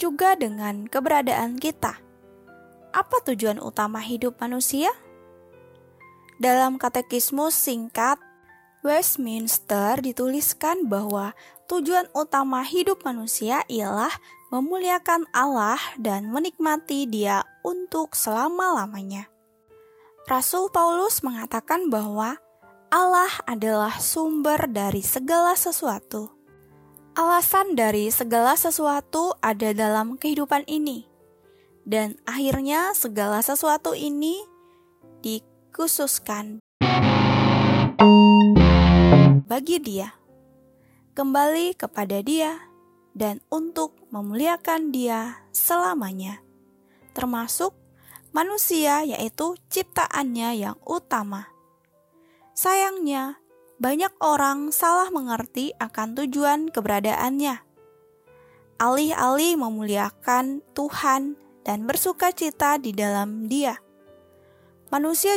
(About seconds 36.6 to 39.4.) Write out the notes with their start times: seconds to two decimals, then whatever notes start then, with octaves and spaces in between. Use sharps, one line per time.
36.82 C3 F#4
37.02 G#2 C3
38.00 G#3 A#5
38.56 D2 F3 C4
39.12 C#3